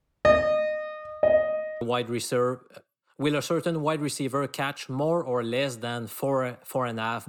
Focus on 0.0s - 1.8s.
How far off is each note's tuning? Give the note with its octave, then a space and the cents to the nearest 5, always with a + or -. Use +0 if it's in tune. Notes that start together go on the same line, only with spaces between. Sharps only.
D#5 -25
D#5 -5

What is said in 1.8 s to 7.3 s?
wide receiver, will a certain wide receiver catch more or less than four four and a half